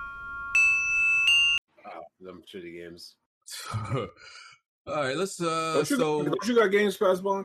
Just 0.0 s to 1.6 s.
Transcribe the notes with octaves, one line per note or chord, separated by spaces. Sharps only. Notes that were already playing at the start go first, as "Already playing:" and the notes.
Already playing: C#6 F6
E7
F7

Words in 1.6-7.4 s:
Oh, them shitty games. all right, let's uh Don't you, so don't you got Games Pass, Bond?